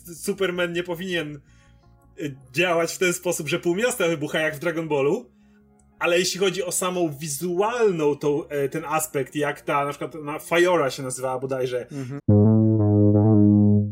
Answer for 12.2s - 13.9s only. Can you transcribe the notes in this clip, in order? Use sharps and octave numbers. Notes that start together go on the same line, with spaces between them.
G#2
A2
G#2
G#2
A2
G#2